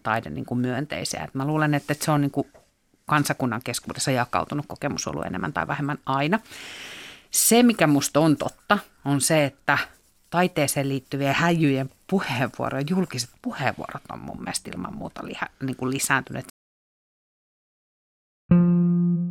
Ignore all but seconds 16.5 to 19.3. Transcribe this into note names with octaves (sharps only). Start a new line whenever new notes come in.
F3